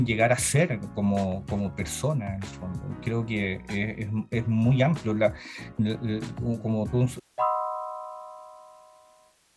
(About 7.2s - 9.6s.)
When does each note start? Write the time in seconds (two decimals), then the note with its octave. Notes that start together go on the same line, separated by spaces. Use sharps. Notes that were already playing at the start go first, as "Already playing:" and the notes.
7.38 D#5 F#5 B5 C6 D#6 E6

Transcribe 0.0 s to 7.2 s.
llegar a ser como, como personas. Creo que es, es muy amplio. La, como tú